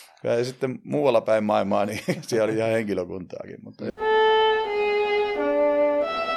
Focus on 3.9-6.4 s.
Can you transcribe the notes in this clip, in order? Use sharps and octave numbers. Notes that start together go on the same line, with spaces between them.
A4
G#4
D4
E5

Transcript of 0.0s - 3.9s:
kyllä sitten muualla päin maailmaa, niin siellä oli ihan henkilökuntaakin, mutta mm.